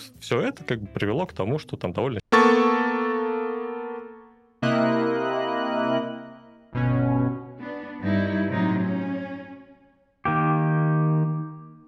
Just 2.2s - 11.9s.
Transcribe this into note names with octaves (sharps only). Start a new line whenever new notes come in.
A#3 B3 A4 C#6 A6
C3 A#3 E4 D#5 F#6
G1 B2 C#4
B3 D4
G2 G3 D#4 E4
A2 C3 F#3 D#4
C#4
D#3 A#3 G4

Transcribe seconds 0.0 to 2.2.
все это как бы привело к тому, что там довольно